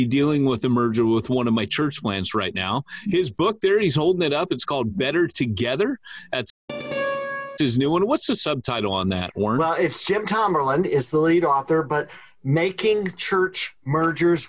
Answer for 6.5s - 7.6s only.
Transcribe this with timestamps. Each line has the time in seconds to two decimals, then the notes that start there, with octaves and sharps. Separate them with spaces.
6.69 D5
6.80 D5
6.91 C#5